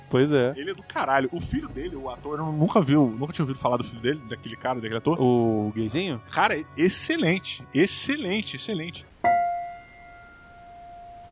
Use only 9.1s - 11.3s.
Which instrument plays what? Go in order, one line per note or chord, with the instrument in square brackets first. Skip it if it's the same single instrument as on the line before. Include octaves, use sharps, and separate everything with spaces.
[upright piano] F5 B6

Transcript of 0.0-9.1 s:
Pois é. Ele é do caralho. O filho dele, o ator, eu nunca viu, nunca tinha ouvido falar do filho dele, daquele cara, daquele ator. O gayzinho? Cara, é excelente. Excelente, excelente.